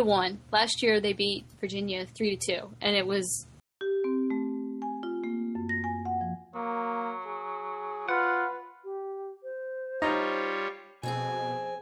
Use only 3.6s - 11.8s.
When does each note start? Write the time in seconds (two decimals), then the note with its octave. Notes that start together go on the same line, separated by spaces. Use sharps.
3.81 G4
4.04 C4
4.30 A3
4.82 G#5
5.03 F4
5.24 A#3
5.55 F#2
5.69 A#6
5.84 G#5
6.05 F#5
6.21 F3
6.55 F#3 A#3
7.26 G#4
8.09 F4 B4 F#5
8.84 G4
9.43 C5
10.02 G3 D#4 F4 C#5 D#5 A#5
11.03 F2 B2 C4 G#4 G#5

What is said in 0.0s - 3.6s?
to one. Last year they beat Virginia three to two, and it was